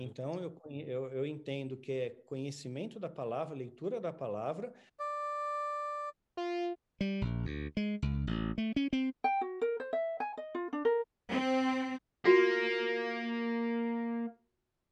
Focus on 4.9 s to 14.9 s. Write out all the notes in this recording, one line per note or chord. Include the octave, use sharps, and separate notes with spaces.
D5
F4
G3
A#1
D2
G#3
C#2
A1
A3
C#4
C4
G5
F#4
A#4
C5
E5
G#5
D#5
F4
D4
A#4
C4
A#3 F4 F#4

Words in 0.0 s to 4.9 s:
Então, eu, eu, eu, entendo que é conhecimento da palavra, leitura da palavra,